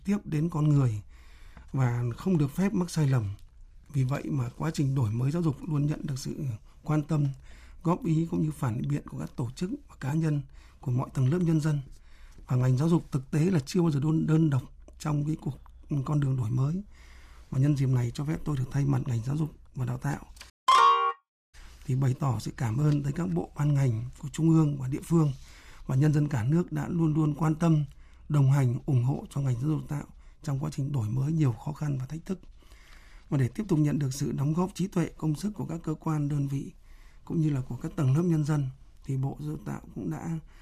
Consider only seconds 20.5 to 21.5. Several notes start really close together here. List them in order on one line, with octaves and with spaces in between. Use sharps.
C6 C#6 G4 A#4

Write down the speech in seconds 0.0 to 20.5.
tiếp đến con người và không được phép mắc sai lầm. Vì vậy mà quá trình đổi mới giáo dục luôn nhận được sự quan tâm, góp ý cũng như phản biện của các tổ chức và cá nhân của mọi tầng lớp nhân dân. Và ngành giáo dục thực tế là chưa bao giờ đơn, đơn độc trong cái cuộc con đường đổi mới. Và nhân dịp này cho phép tôi được thay mặt ngành giáo dục và đào tạo